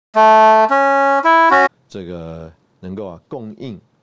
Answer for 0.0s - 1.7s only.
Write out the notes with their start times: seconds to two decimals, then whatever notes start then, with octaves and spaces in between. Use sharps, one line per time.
0.16 A3
0.70 C#4
1.24 E4
1.51 C#4 F#4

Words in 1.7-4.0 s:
这个能够啊供应